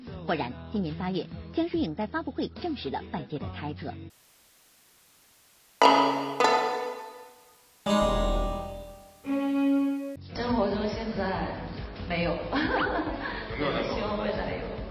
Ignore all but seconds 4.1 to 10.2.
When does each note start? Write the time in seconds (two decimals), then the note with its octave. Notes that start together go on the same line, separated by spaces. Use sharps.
5.82 C#3 A#5 B5
6.40 B3 A4
7.86 G3 G#3 D#4
8.01 E1
9.25 C#4